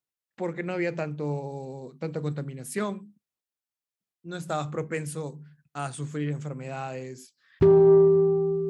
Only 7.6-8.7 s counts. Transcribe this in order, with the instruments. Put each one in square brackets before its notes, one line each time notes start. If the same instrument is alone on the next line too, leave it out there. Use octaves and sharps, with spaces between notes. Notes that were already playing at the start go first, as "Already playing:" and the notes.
[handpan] E3 G4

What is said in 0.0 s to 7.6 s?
porque no había tanto, tanta contaminación, no estabas propenso a sufrir enfermedades